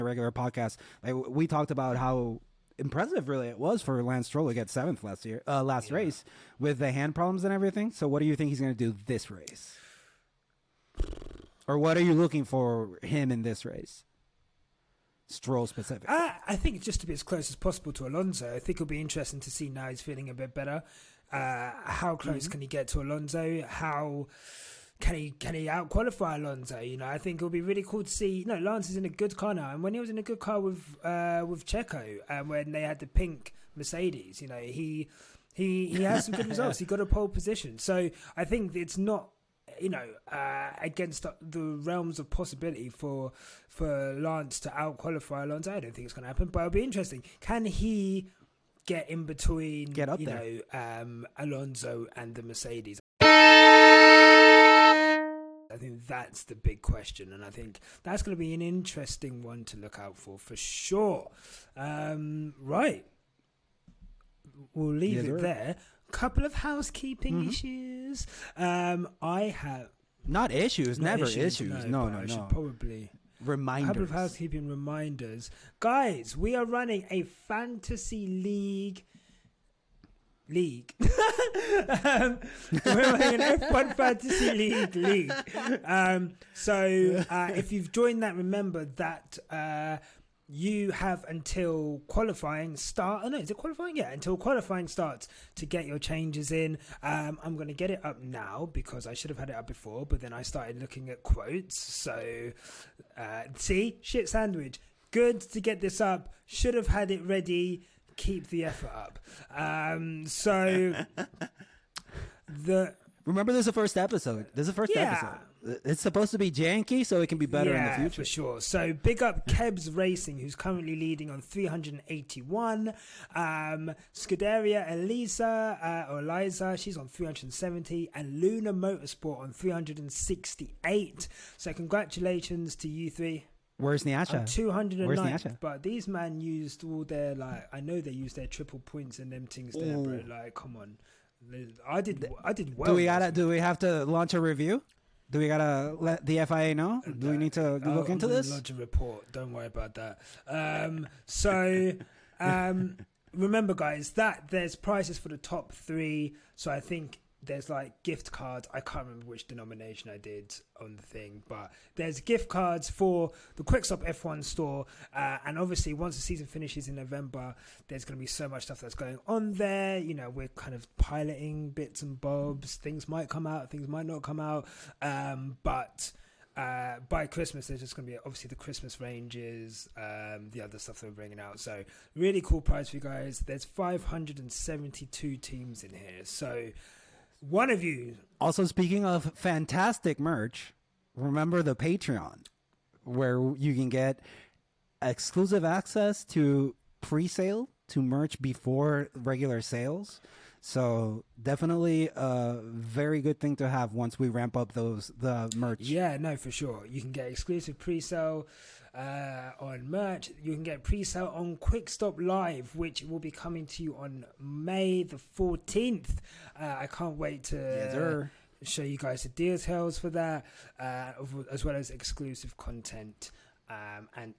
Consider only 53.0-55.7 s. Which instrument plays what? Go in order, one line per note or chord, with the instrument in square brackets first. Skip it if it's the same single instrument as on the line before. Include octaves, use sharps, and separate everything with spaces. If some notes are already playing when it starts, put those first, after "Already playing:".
[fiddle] D#4 [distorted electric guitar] A4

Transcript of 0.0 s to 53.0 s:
regular podcast. Like we talked about how impressive really it was for Lance Stroll to get seventh last year, uh, last race with the hand problems and everything. So what do you think he's going to do this race? Or what are you looking for him in this race? Stroll specific. I, I think just to be as close as possible to Alonso. I think it'll be interesting to see now he's feeling a bit better. Uh, how close can he get to Alonso? How can he can he out qualify Alonso? You know, I think it'll be really cool to see. You know, Lance is in a good car now, and when he was in a good car with uh, with Checo, and when they had the pink Mercedes, you know, he he he has some good results. He got a pole position, so I think it's not you know, uh, against the realms of possibility for for Lance to out qualify Alonso. I don't think it's going to happen, but it'll be interesting. Can he get in between, Get up you there. know, um, Alonso and the Mercedes?